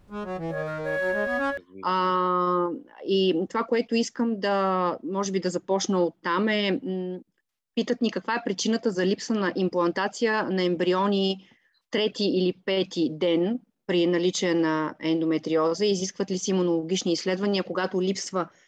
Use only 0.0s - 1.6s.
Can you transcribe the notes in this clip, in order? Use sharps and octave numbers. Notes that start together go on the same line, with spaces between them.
G#3
F#3
E3
D#3 C#5
A#4
C#5
F#3
G#3
B3
C#4